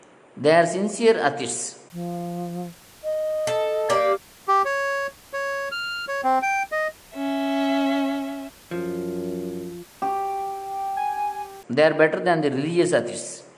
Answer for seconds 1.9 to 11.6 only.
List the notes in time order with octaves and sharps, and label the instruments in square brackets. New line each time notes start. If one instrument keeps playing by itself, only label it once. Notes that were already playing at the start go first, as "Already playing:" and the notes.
[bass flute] F3
D#5
[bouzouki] A4
A#3 G4 D5
[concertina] G4
C#5
C#5
F6
C#5
C4
G5
D#5
[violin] C#4 E5
[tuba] F#2 [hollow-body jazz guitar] F3
[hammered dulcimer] G4
[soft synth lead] G#5